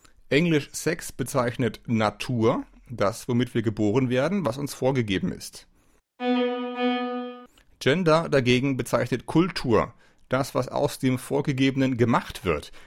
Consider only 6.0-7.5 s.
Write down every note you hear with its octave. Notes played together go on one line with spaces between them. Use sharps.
B3
B3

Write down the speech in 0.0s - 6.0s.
Englisch Sex bezeichnet Natur, das, womit wir geboren werden, was uns vorgegeben ist.